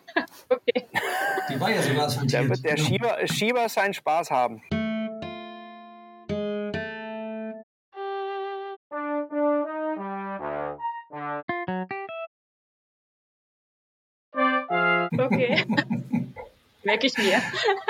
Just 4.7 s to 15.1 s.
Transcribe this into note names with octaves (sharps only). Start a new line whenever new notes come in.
A3
F4
G#3
A3
G4
D4
D4
D#4
G3
D2
A#5
D3
F4
F#3
G4
E5
C4 C5 D5
F3 F4 G#4 E5 F5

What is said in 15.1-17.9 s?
Okay. Merke ich mir.